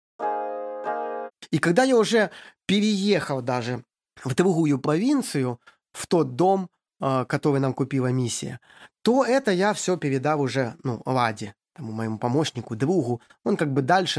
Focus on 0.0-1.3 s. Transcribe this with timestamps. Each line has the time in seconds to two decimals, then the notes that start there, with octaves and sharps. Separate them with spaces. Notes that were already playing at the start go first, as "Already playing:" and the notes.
0.19 A#3 D#4 G#4 C5
0.84 A#3 D#4 G#4 C5